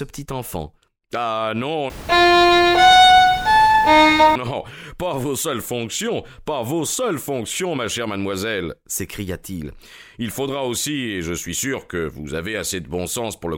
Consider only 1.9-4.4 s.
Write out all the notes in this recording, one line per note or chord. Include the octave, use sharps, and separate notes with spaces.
F4
F#5
A5
D#4